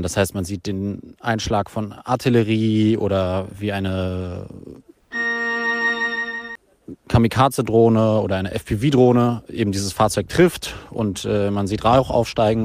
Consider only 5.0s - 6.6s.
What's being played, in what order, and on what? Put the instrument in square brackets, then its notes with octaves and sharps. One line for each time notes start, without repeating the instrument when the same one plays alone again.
[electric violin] A#3 A#6